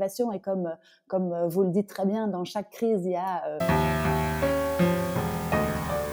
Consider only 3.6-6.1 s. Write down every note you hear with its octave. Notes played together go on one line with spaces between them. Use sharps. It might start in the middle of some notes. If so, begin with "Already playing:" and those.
Already playing: F3 E5
D#2
D#2
C#4
F3
E1
D2 D#5
D5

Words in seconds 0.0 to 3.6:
et comme comme vous le dites très bien, dans chaque crise il y a euh,